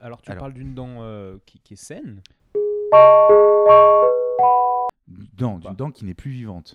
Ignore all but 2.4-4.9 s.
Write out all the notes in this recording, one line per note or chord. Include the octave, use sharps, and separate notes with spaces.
G#4
D#5 A5 C#6
G#4
D#5 A5 C#6
B4
F#5 B5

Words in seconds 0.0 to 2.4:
Alors tu parles d'une dent qui, est saine,